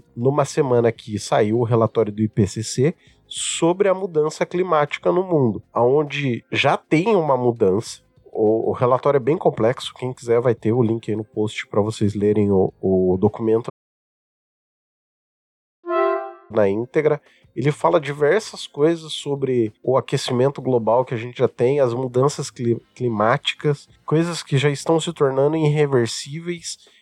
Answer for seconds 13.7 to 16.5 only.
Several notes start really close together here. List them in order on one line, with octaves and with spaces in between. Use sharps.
F4 E5 G4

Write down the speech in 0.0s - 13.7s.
numa semana que saiu o relatório do IPCC sobre a mudança climática no mundo, onde já tem uma mudança. O, o relatório é bem complexo. Quem quiser vai ter o link aí no post para vocês lerem o, o documento